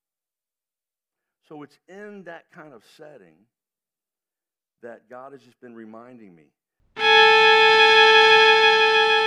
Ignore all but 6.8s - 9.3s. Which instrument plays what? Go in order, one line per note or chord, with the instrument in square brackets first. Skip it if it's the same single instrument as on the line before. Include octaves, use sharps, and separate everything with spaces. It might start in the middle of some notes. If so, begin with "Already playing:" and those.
[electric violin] A4 G#5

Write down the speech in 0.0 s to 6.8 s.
So it's in that kind of setting that God has just been reminding me